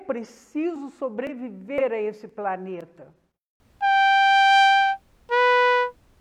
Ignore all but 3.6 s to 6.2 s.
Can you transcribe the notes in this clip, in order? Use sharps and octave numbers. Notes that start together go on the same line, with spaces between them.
G5
B4